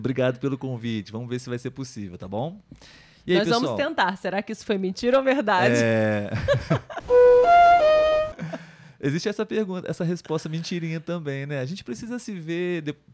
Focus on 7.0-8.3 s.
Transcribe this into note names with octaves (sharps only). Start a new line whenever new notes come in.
B4
F5
D#5